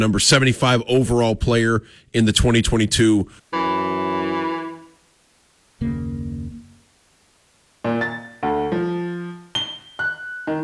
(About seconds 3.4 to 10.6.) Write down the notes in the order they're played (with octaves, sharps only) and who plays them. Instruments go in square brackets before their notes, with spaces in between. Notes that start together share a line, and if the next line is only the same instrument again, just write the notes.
[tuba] F#2 [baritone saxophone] E3
[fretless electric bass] F#1 D#2 C#3 A#3
[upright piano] A#2
A6
D2
F3
G7
F#6
D#3